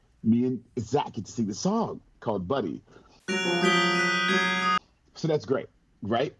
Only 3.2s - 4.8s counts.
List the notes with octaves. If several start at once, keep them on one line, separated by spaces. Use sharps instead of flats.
F#3 F#6 A#6 D7 F7
F3
F#3 D#6 G6 B6 D7 G7
F#6 B6 D#7
F#3 G#6 C7 D#7
D#6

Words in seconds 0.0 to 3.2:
Me and Zach get to sing the song called "Buddy,"